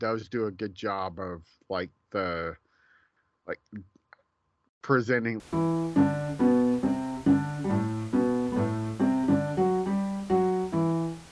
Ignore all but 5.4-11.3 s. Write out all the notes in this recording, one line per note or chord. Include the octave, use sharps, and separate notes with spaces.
E3 E4
D3 D4
B2 B3
C3 C4
D3 D4
G3
A2 A3
B2 B3
B3
A2 A3
C3 C4
D3 D4
F#3 F#4
G3 G4
F#3 F#4
E3 E4